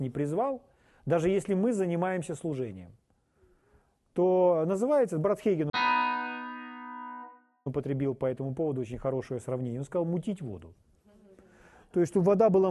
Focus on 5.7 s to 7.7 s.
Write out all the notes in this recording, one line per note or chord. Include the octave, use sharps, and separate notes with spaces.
B3 D#4